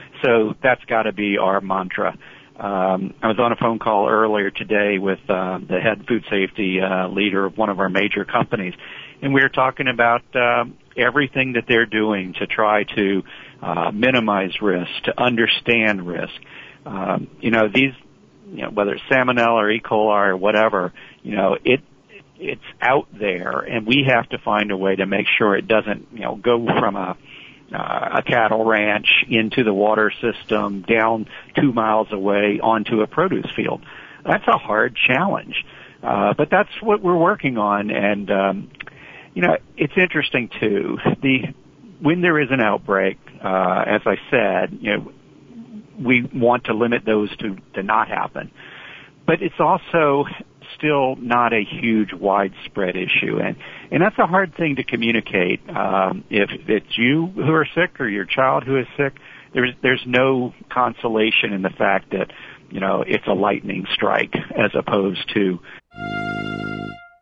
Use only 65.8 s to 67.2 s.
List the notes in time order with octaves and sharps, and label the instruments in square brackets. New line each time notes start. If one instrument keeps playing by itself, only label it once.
[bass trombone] G#1 [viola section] F5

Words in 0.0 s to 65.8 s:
So that's got to be our mantra. Um, I was on a phone call earlier today with uh, the head food safety uh, leader of one of our major companies, and we were talking about uh, everything that they're doing to try to uh, minimize risk, to understand risk. Um, you know, these, you know, whether it's salmonella or E. coli or whatever, you know, it it's out there, and we have to find a way to make sure it doesn't, you know, go from a a cattle ranch into the water system down two miles away onto a produce field. That's a hard challenge. Uh, but that's what we're working on and um, you know it's interesting too the when there is an outbreak uh, as I said you know we want to limit those to to not happen but it's also still not a huge widespread issue, and and that's a hard thing to communicate. Um, if it's you who are sick or your child who is sick, there's there's no consolation in the fact that you know it's a lightning strike as opposed to